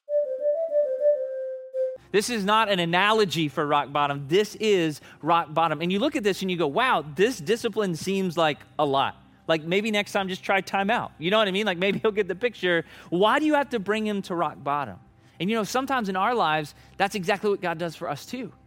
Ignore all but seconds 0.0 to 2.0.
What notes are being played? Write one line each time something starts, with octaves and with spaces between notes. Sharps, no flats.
D5
C5
D5
E5
D5
C5
D5
C5
C5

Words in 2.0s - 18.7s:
This is not an analogy for rock bottom. This is rock bottom. And you look at this and you go, wow, this discipline seems like a lot. Like maybe next time just try timeout. You know what I mean? Like maybe he'll get the picture. Why do you have to bring him to rock bottom? And you know, sometimes in our lives, that's exactly what God does for us too.